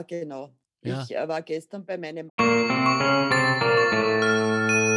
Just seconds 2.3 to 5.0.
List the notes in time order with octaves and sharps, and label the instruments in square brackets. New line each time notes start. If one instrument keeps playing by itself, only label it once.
[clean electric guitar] A#2 A#3 [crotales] C#6
[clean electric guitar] C3 C4
[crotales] C#6
[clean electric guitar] C#3 C#4
[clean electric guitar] C3 C4 [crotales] A6
[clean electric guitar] A#2 A#3
[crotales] C#6
[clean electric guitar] A2 A3
[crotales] F6
D#7